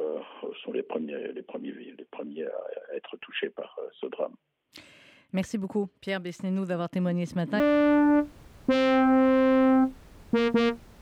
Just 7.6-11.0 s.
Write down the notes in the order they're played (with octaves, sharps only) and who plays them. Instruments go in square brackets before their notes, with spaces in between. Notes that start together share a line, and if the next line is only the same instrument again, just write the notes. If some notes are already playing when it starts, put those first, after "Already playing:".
Already playing: [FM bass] D4
C4
A#3
A#3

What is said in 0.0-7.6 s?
sont les premiers les premiers les premiers à être touchés par ce drame. Merci beaucoup, Pierre Besnénou, d'avoir témoigné ce matin.